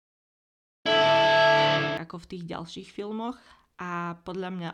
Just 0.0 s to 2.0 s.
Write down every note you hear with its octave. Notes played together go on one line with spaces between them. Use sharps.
D3 E4 A4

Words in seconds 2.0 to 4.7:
ako v tých ďalších filmoch a podľa mňa